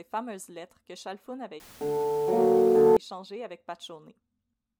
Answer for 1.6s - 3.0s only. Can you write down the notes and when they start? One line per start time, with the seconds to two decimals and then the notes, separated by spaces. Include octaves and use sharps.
1.81 D3
2.28 F#3 A#3
2.75 D3